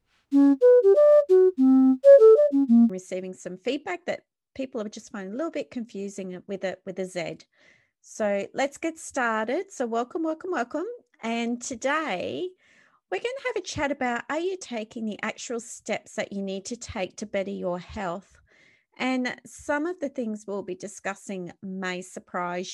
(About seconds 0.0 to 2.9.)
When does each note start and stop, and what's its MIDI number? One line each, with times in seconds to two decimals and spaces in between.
0.32 0.52 61
0.61 0.79 71
0.83 0.92 67
0.95 1.19 74
1.29 1.48 66
1.58 1.91 60
2.04 2.17 73
2.19 2.34 69
2.36 2.46 74
2.52 2.63 61
2.68 2.84 58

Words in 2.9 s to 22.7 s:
receiving some feedback that people are just finding a little bit confusing with it with a Z. So let's get started. So welcome, welcome, welcome. And today we're going to have a chat about are you taking the actual steps that you need to take to better your health? And some of the things we'll be discussing may surprise